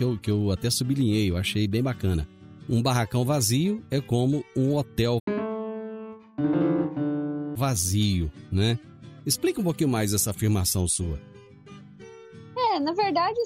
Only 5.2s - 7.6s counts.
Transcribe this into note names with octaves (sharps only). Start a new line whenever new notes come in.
G#3
A3
D3
D#3
F3
E3
D#3
D3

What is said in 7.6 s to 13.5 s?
vazio, né? Explica um pouquinho mais essa afirmação sua. É, na verdade,